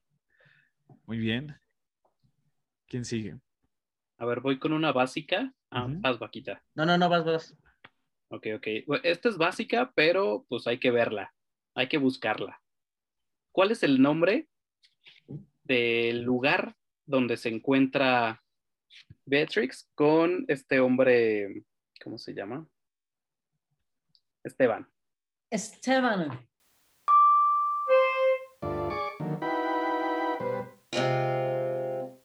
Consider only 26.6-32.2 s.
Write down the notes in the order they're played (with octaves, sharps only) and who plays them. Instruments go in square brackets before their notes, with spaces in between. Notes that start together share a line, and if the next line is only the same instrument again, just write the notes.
[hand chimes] D6
[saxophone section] C5
[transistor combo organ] D2 G2 A3 F4 D5
G#4 D5 C#6 D6
D3 D#3 F#3 A#3
D#4 E4 F#4 B4 G5 B5
B2 G3 B4 C5
[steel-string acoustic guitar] C3 G#3 C4 F4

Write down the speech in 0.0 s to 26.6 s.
Muy bien. ¿Quién sigue? A ver, voy con una básica. Ah, Ujú. vas, vaquita. No, no, no, vas, vas. Ok, ok. Bueno, Esta es básica, pero pues hay que verla. Hay que buscarla. ¿Cuál es el nombre del lugar donde se encuentra Beatrix con este hombre, ¿cómo se llama? Esteban. Esteban.